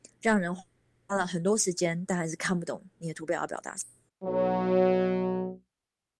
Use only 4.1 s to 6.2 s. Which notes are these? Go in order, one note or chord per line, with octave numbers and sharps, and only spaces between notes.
B1 F#3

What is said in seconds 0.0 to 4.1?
让人花了很多时间，但还是看不懂你的图表要表达什么。